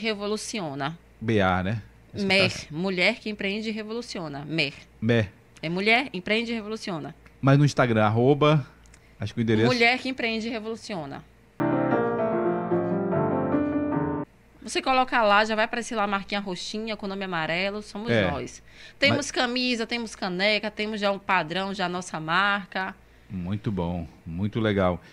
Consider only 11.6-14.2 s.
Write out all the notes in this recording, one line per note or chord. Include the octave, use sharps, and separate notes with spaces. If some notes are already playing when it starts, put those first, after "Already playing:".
Already playing: C2 C3 E3 A3 C4 D4
C4
A#1 A#3
A3
A#2
F3
A1 F3
G3
G2 D3 A3
C4
F1 D4
D4
E2 D3 D4